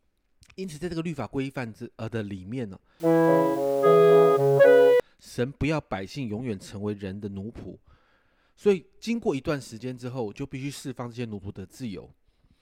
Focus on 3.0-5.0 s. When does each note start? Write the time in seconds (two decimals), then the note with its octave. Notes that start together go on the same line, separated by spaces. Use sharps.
3.01 E3 E4
3.28 C#3
3.56 C#3
3.82 E3 G#4
4.10 C#3
4.37 C#3
4.59 C#5
4.64 C#3 B4